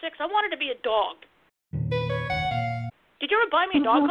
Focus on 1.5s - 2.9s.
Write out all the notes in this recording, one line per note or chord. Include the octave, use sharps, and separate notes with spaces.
E2 A#2 D#3
B4
C#5
F1 D#2 F#5
A#2 F5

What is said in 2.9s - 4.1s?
Did you ever buy me a dog mm-hmm.